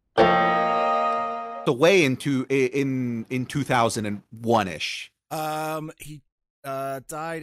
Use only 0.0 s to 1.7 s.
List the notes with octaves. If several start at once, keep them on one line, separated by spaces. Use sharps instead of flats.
A2 F3 A3 A#3 C#5 D#5 G5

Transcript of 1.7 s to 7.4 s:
away into in in two thousand and one ish? Um, he uh died